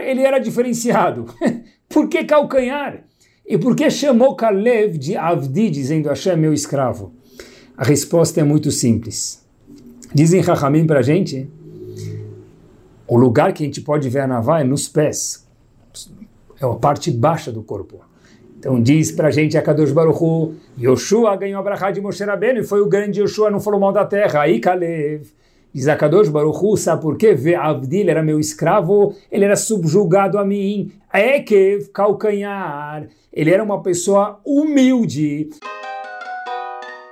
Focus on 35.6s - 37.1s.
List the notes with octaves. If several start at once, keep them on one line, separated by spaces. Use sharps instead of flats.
G#4 C5 D#5
G5
F#5
F5
F#5
F#4 B4 D#5 G5
A5
A#5